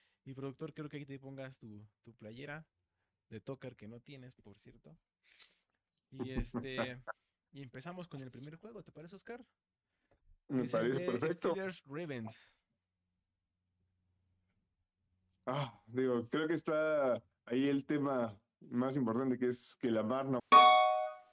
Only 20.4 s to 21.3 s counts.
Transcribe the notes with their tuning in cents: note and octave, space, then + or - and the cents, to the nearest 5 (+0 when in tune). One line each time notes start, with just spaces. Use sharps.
D#5 +0 F#5 +0 C#6 +10